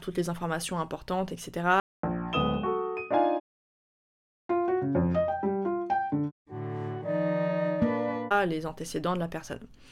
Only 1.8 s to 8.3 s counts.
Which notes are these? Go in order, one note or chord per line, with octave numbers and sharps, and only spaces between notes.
A#1
D1 G#3 B3 D#6 E7 G7
F#4 A4
D#7
D4 D#4 F4 F5 G#5
F4
F#4
C#3
F2
D#5
G5
G3
F4
G5
D3
A2 D3 F#4
D#3 F3 D#4 D5
A#3 D4 B4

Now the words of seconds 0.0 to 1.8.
toutes les informations importantes etc.